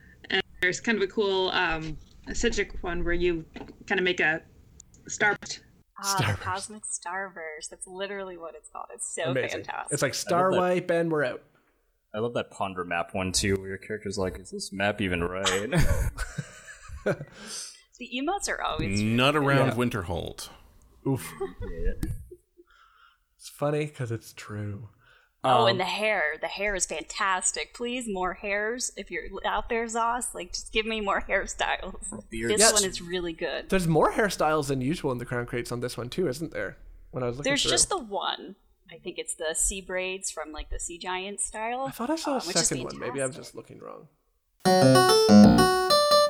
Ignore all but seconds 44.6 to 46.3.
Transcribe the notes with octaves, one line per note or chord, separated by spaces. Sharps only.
F#3
C3
F#4
A4
G#2
A#1
F#4
D5
D5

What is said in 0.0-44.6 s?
And there's kind of a cool um, Citric one where you kind of make a star. Ah, Starburst. Cosmic Starburst. That's literally what it's called. It's so Amazing. fantastic. It's like Star that. White, Ben, we're out. I love that ponder map one too, where your character's like, "Is this map even right?" the emotes are always Not around Yeah. Winterhold. Oof. It's funny because it's true. Oh, Um, and the hair. The hair is fantastic. Please, more hairs. If you're out there, ZOS, like just give me more hairstyles. This Yes. one is really good. There's more hairstyles than usual in the crown crates on this one too, isn't there? When I was looking There's through. just the one. I think it's the sea braids from like the sea giant style. I thought I saw a um, second one. Maybe I'm just looking wrong.